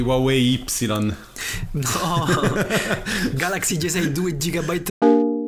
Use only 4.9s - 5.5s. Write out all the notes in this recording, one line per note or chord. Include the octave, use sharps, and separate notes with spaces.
A#3 D4 G4 A#4